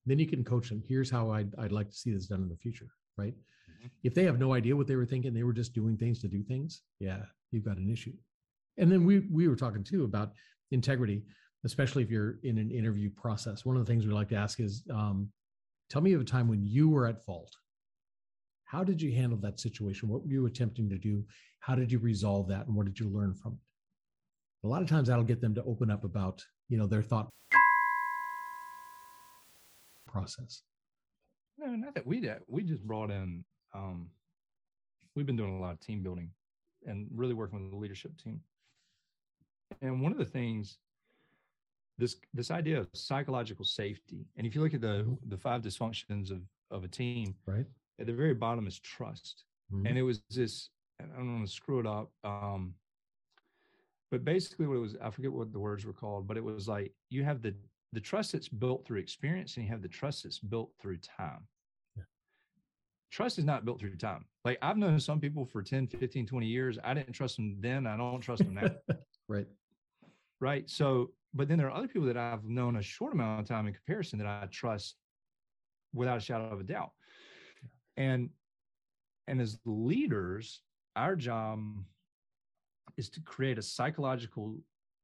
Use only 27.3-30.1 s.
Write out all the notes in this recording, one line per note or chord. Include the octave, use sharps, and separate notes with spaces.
B5 C6 G#6 B6 C7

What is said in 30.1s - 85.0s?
process no not that we did we just brought in um we've been doing a lot of team building and really working with the leadership team and one of the things this this idea of psychological safety and if you look at the the five dysfunctions of of a team right at the very bottom is trust mm-hmm. and it was this i don't want to screw it up um but basically what it was i forget what the words were called but it was like you have the the trust that's built through experience and you have the trust that's built through time. Yeah. trust is not built through time. Like i've known some people for 10 15 20 years. I didn't trust them then. I don't trust them now. Right. Right? So but then there are other people that i've known a short amount of time in comparison that i trust without a shadow of a doubt. Yeah. and and as leaders our job is to create a psychological